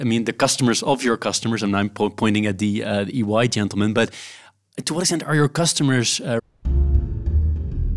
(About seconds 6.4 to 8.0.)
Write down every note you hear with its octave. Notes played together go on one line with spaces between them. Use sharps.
C#2 B2
A2
D#2
C2 F2
D#1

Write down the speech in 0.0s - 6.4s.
I mean, the customers of your customers, and I'm po pointing at the, uh, the EY gentleman, but to what extent are your customers uh,